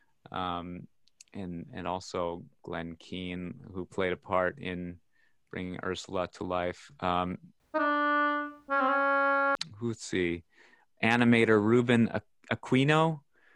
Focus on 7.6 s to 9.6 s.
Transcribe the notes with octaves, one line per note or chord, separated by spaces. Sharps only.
D#4
D4
C#4
C4
C#4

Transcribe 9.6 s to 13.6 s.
who let's see. Animator ruben aquino